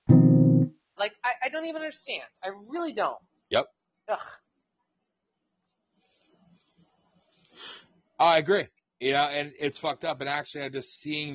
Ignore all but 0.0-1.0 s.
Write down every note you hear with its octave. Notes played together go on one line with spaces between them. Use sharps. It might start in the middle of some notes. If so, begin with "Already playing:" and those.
B2 D#3 F3 C4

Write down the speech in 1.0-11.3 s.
like I, I don't even understand. I really don't. Yep. Ugh. I agree. You know, and it's fucked up. And actually, I'm just seeing